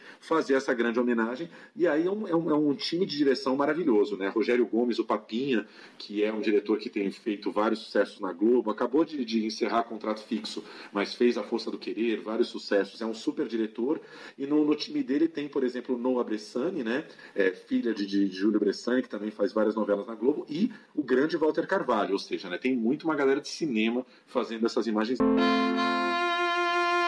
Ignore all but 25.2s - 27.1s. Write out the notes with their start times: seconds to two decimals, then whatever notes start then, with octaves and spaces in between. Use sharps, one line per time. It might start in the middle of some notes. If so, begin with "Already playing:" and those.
Already playing: A3 C4
25.38 F4
25.77 F4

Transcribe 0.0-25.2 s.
fazer essa grande homenagem. E aí é um, é um, é um time de direção maravilhoso, né? Rogério Gomes, o Papinha, que é um diretor que tem feito vários sucessos na Globo, acabou de, de encerrar contrato fixo, mas fez A Força do Querer, vários sucessos. É um super diretor. E no, no time dele tem, por exemplo, Noah Bressani, né? É, filha de, de, Júlio Bressani, que também faz várias novelas na Globo, e o grande Walter Carvalho, ou seja, né, tem muito uma galera de cinema fazendo essas imagens